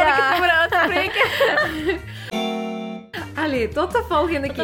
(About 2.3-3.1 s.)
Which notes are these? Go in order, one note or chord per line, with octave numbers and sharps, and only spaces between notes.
F#3 A3 C4 A4 A#4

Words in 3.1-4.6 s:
Allee, tot de volgende tot keer.